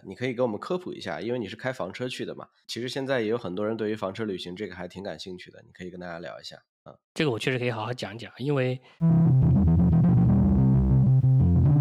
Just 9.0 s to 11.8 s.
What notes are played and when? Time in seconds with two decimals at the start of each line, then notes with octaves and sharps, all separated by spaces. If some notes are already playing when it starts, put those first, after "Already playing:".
Already playing: E3
9.10 C3
9.25 C3
9.42 E2 E3
9.55 E2 G3
9.67 E3
9.76 B2 F3
9.92 B2 E3
10.04 F3
10.08 B2
10.17 F3
10.25 E2 G3
10.42 C2
10.58 C3
10.74 C2
10.90 C3
11.06 C3
11.23 C3
11.40 F2 F3
11.55 C3
11.65 D3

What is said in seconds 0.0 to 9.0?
你可以给我们科普一下，因为你是开房车去的嘛。其实现在也有很多人对于房车旅行这个还挺感兴趣的，你可以跟大家聊一下。啊，这个我确实可以好好讲讲，因为